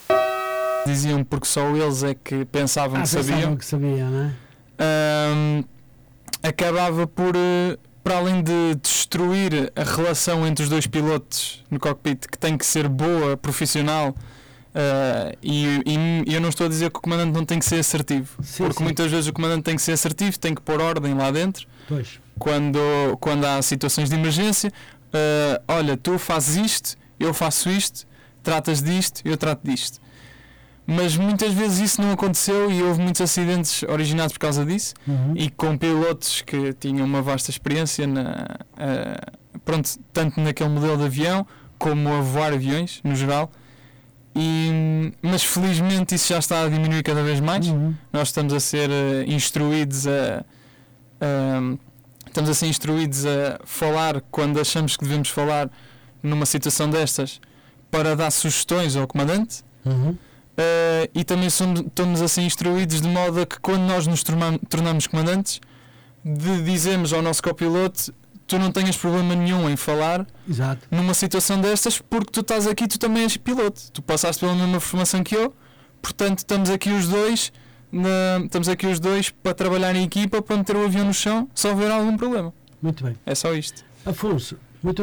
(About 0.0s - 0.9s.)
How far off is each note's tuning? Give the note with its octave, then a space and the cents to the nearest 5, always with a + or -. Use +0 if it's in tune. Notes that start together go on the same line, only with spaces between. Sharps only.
F#4 +40 D#5 +45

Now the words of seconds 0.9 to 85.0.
diziam porque só eles é que pensavam ah, que pensavam sabiam que sabia, não é? ahm, acabava por, eh, para além de destruir a relação entre os dois pilotos no cockpit, que tem que ser boa, profissional, ah, e, e eu não estou a dizer que o comandante não tem que ser assertivo, Sim, porque sim. muitas vezes o comandante tem que ser assertivo, tem que pôr ordem lá dentro, Pois. quando, quando há situações de emergência. ah, olha, tu fazes isto, eu faço isto, tratas disto, eu trato disto. Mas muitas vezes isso não aconteceu e houve muitos acidentes originados por causa disso Uhum. e com pilotos que tinham uma vasta experiência na, ah, pronto, tanto naquele modelo de avião como a voar aviões no geral. E, mas felizmente isso já está a diminuir cada vez mais Uhum. nós estamos a ser eh, instruídos a, a- estamos a ser instruídos a falar quando achamos que devemos falar numa situação destas para dar sugestões ao comandante Uhum. Eh, e também somos, estamos a ser instruídos de modo a que quando nós nos tornam- tornamos comandantes de dizermos ao nosso copiloto tu não tenhas problema nenhum em falar Exato. numa situação destas porque tu estás aqui tu também és piloto tu passaste pela mesma formação que eu portanto estamos aqui os dois na- estamos aqui os dois para trabalhar em equipa para meter o avião no chão se houver algum problema Muito bem. é só isto Afonso, muito